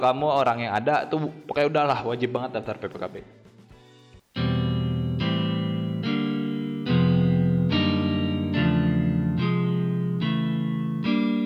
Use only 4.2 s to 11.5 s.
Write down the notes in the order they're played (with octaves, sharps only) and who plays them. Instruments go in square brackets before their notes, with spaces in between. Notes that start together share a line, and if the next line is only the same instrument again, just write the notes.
[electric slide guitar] E2 B2 G3 C4
A2 E3 G3 C4
D3 G3 A#3
F2 C3 F3 G#3 B3
F#2 D3 G3 A#3 D#4
E2 C#3 F3 A3 D4
C3 F3 G#3
C#3 E3 A3
G3 A#3 D4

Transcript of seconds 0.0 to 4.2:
kamu orang yang ada tuh pokoknya udahlah wajib banget daftar PPKB.